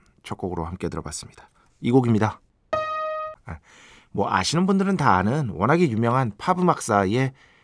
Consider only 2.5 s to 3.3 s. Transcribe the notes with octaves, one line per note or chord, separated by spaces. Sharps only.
D#5